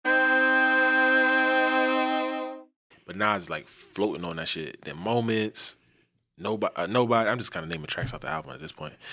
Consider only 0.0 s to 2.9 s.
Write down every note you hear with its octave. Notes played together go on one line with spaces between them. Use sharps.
C4 D#4 G6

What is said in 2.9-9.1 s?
but now it's like floating on that shit. Then moments. Nobody, uh, nobody. I'm just kind of naming tracks off the album at this point,